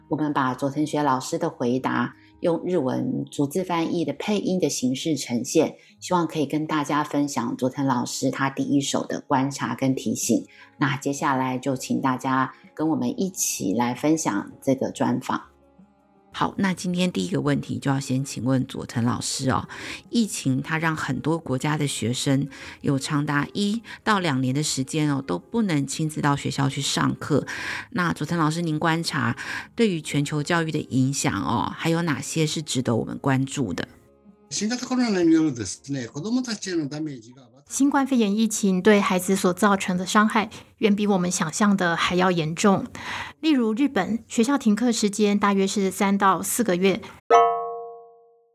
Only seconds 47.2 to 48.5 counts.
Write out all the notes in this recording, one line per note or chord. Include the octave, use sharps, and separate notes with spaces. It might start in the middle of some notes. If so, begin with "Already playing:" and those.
A#4 D#5 F5 G5 B5 C#6